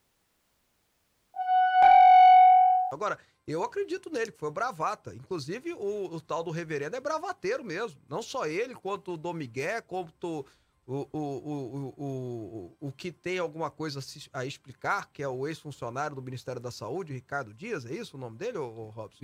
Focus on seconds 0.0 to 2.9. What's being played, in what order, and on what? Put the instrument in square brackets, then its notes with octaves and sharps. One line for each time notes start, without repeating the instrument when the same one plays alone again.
[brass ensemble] F#5
[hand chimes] G5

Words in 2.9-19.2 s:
Agora, eu acredito nele, que foi bravata. Inclusive, o, o tal do reverendo é bravateiro mesmo. Não só ele, quanto o Dom Miguel, quanto o, o, o, o, o, que tem alguma coisa a explicar, que é o ex-funcionário do Ministério da Saúde, Ricardo Dias, é isso o nome dele, ô, Robson?